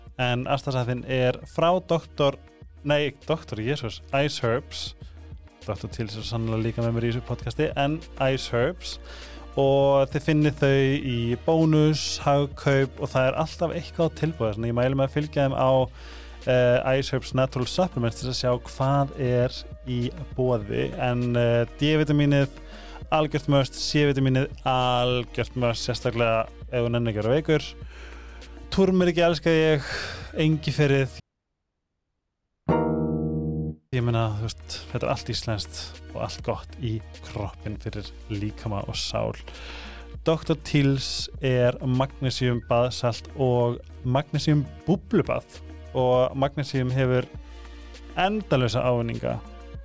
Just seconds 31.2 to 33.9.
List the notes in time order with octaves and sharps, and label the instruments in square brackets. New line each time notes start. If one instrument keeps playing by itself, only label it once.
[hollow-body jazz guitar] D#2 E3 A#3 A#5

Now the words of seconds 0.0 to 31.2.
En astasathinn er frá doktor nei, doktor Jésús Ice Herbs. Doktor til þess að sannlega líka með mér í þessu podcasti en Ice Herbs og þið finnir þau í bónus, hagkaup og það er alltaf eitthvað tilbúið, þannig ég mælu með að fylgja þeim á uh, Ice Herbs Natural Supplements til að sjá hvað er í bóði en uh, D-vitaminið algjört möst, C-vitaminið algjört möst, sérstaklega ef hún enn ekki eru veikur. Turmur ekki elska ég, engi ferið.